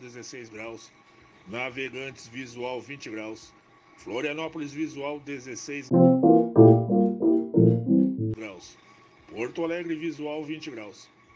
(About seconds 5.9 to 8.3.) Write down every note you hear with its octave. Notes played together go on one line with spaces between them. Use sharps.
C3 F3 C4
E3 A#3 F4
A#2 A3 E4 G4
G3 A#3 F4
A#3 E4 G4 A#4
A#2 F3 A3 E4 A#4
E3 G3 C4
A2